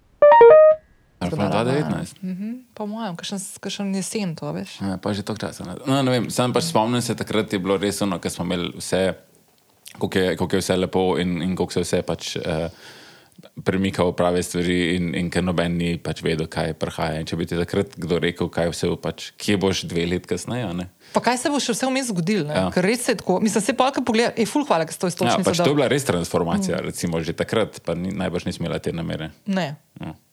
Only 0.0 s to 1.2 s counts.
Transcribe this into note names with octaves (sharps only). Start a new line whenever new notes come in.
D5
A#5
A#4
D#5